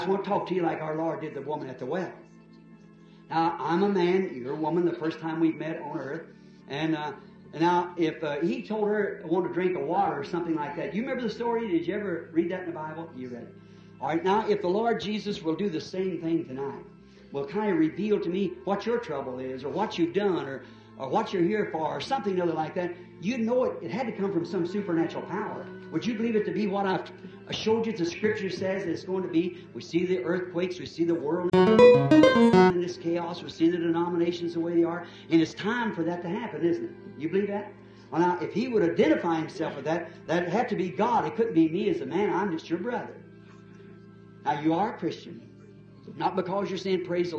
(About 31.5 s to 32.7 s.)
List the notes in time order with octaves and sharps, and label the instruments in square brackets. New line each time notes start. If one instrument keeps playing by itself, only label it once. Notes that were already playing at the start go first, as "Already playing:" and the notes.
[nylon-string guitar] F#3
A3
B4
C#3
D#4
C5
A#3
F#3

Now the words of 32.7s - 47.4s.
in this chaos, we see the denominations the way they are, and it's time for that to happen, isn't it? You believe that? Well, now, if he would identify himself with that, that had to be God. It couldn't be me as a man. I'm just your brother. Now, you are a Christian. Not because you're saying, praise the